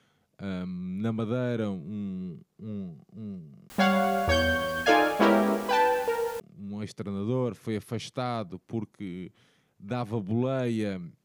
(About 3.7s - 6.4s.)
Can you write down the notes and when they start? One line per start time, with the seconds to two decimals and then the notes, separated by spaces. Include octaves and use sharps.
3.78 G3 C#5 F5 F#5
4.27 E2 C#5 C#6 G6
4.86 D#4 F4 A4 D5 F5 G#5
5.19 G#3 B3 C#4 E4 G4 A#4
5.69 B4 G5 A5
6.08 A#4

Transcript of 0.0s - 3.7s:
um, na Madeira, um, um, um,